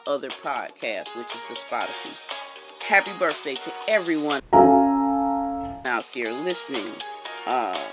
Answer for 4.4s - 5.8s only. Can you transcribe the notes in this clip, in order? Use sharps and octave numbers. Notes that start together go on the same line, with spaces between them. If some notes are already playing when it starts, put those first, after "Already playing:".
C#4 A4 E5 F5 G#5 A#5